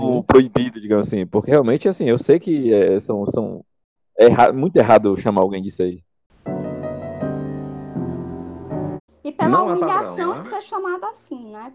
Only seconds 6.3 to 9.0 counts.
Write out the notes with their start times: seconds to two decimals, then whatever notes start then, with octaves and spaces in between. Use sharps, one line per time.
6.46 F#1 F#2 D3 F#3 B3 E5
6.64 D#5
6.83 D#5
7.02 E5
7.20 D2 D3 G3 C4 D#5
7.95 F1 E2 C3 F3
8.70 G#1 G2 D3 F#3 D#5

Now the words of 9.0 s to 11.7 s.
E pela não humilhação é padrão, de ser chamado assim, né?